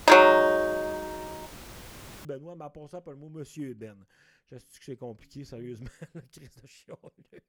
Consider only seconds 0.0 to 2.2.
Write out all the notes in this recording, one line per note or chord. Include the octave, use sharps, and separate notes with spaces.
F#3 G#3 D#4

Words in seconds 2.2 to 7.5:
Benoît, mais pour ça, appelle-moi M. Ben. Je sais que c'est compliqué, sérieusement, le.